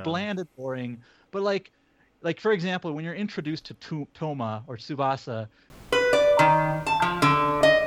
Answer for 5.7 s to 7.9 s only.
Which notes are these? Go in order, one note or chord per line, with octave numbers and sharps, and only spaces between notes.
B4
D5
D#3
A5
F3
D3
D#5